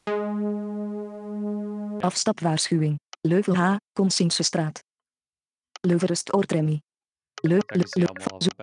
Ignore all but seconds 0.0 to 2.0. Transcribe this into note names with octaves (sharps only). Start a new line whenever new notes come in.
G#3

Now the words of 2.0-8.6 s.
Afstapwaarschuwing. Leuven H. Consinksestraat. Leuvenrust Oortremmy. Leu, Daar le, is hij le, allemaal op, zo- hè.